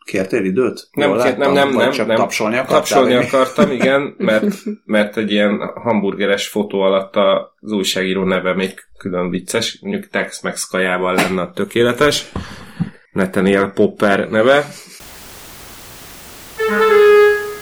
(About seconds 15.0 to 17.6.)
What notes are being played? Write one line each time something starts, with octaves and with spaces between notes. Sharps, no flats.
A4
G#3
A4
G#4